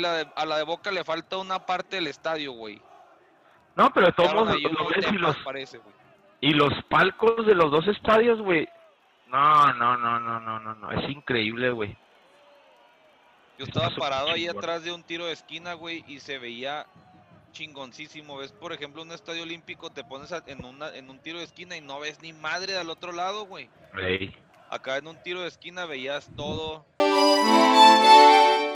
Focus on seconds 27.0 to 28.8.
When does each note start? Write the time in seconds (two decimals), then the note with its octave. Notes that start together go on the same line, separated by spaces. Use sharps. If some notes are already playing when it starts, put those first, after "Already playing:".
Already playing: D4 G4
27.13 B5
27.43 A3 C4 E4
27.71 A5
27.99 D4 F#4 A4 A5
28.29 G5